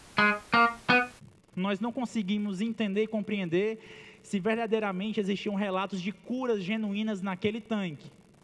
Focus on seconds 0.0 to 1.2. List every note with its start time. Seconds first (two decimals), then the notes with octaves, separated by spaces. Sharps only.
0.18 G#3
0.54 A#3
0.90 B3